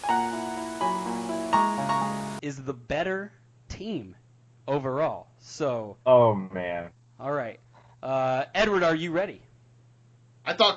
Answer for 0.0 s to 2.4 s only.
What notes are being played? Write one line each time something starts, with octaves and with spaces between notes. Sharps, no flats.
G#5
A#2 F#5 A#5
E4
E4
F#3 G#5 B5
A#2
E4
G#3 A#5 C#6
C#3
A#5 C#6
G#3